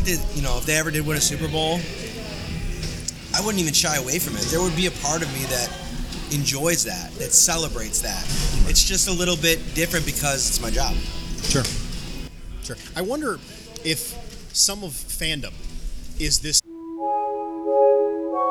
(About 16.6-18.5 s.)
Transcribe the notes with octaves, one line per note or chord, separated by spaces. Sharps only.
E4
G#4 C#5 G#5
E4
G#4 C#5 G#5
E4
C5 F#5 C#6